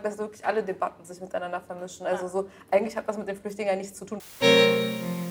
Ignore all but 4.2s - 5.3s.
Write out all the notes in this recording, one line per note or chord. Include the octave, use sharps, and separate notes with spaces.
C3 F#3 A3 C4 A#4 C#5
F3